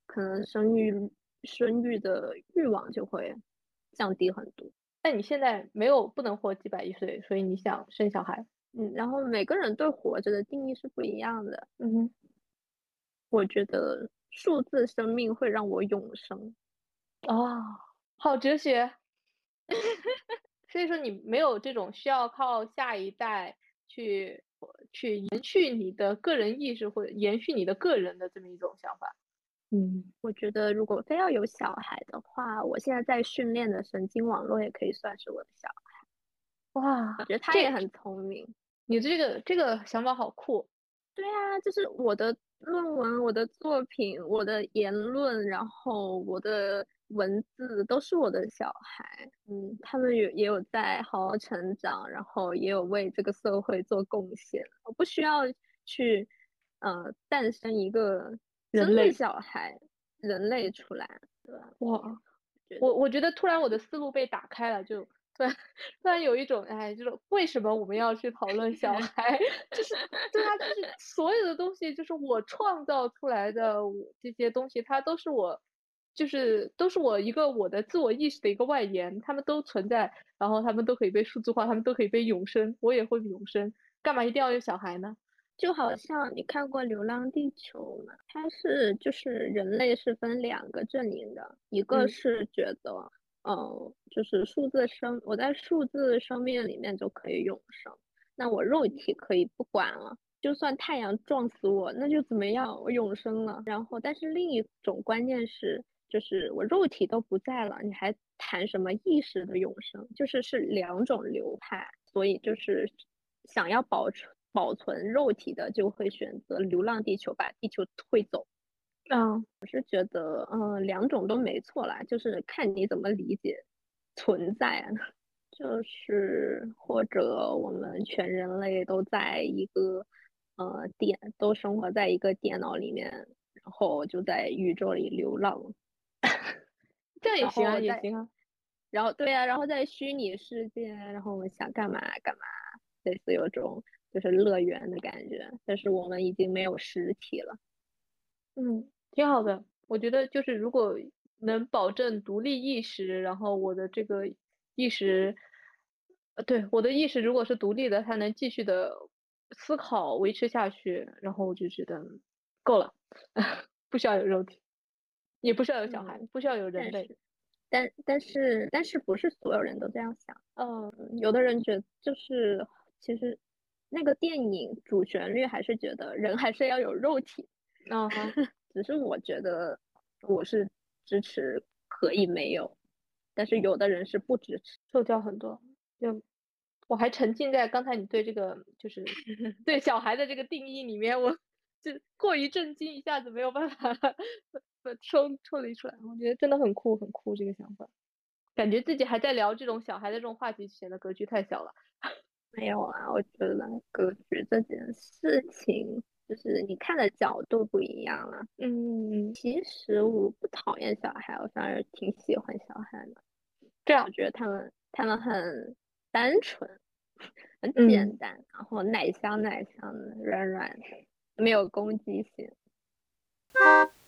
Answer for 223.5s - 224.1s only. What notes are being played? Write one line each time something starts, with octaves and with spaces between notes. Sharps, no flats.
D#4 G4 C5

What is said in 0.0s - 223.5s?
可能生育生育的欲望就会降低很多。但你现在没有不能活几百亿岁，所以你想生小孩？嗯，然后每个人对活着的定义是不一样的。嗯哼，我觉得数字生命会让我永生。哦，好哲学。所以说你没有这种需要靠下一代去去延续你的个人意识或者延续你的个人的这么一种想法。嗯，我觉得如果非要有小孩的话，我现在在训练的神经网络也可以算是我的小孩。哇，我觉得他也很聪明。你这个这个想法好酷。对啊，就是我的论文、我的作品、我的言论，然后我的文字都是我的小孩。嗯，他们有也有在好好成长，然后也有为这个社会做贡献。我不需要去呃诞生一个。人类小孩，人类出来，对吧？哇，我我觉得突然我的思路被打开了，就突然突然有一种哎，就是为什么我们要去讨论小孩？就是对啊，就是所有的东西，就是我创造出来的这些东西，它都是我，就是都是我一个我的自我意识的一个外延，他们都存在，然后他们都可以被数字化，他们都可以被永生，我也会永生，干嘛一定要有小孩呢？就好像你看过《流浪地球》吗？它是就是人类是分两个阵营的，一个是觉得，嗯，就是数字生，我在数字生命里面就可以永生，那我肉体可以不管了，就算太阳撞死我，那就怎么样，我永生了。然后，但是另一种观念是，就是我肉体都不在了，你还谈什么意识的永生？就是是两种流派，所以就是想要保持。保存肉体的，就会选择流浪地球，把地球推走。嗯，我是觉得，嗯，两种都没错啦，就是看你怎么理解存在啊。就是或者我们全人类都在一个呃电，都生活在一个电脑里面，然后就在宇宙里流浪。这样也行啊，也行啊。然后对啊，然后在虚拟世界，然后我们想干嘛干嘛，类似有种就是乐园的感觉。但是我们已经没有实体了。嗯。挺好的，我觉得就是如果能保证独立意识，然后我的这个意识，呃，对我的意识如果是独立的，它能继续的思考维持下去，然后我就觉得够了，不需要有肉体，也不需要有小孩，不需要有人类。但但是但是不是所有人都这样想？嗯，有的人觉得就是其实那个电影主旋律还是觉得人还是要有肉体。嗯哈。只是我觉得我是支持可以没有，但是有的人是不支持，受教很多。就我还沉浸在刚才你对这个就是对小孩的这个定义里面，我就过于震惊，一下子没有办法抽抽离出来。我觉得真的很酷，很酷这个想法，感觉自己还在聊这种小孩的这种话题，显得格局太小了。没有啊，我觉得格局这件事情。就是你看的角度不一样了。嗯，其实我不讨厌小孩，我反而挺喜欢小孩的。这样，我觉得他们他们很单纯，很简单，然后奶香奶香的，软软的，没有攻击性。